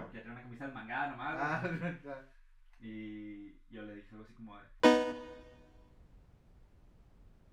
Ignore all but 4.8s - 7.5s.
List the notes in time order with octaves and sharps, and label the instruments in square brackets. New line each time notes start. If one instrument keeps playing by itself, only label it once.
[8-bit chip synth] B3 D#4 B4